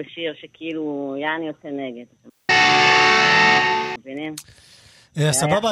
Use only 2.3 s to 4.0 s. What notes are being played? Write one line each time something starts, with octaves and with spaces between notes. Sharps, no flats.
F#4 A4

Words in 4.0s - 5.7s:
מבינים? אה, סבבה,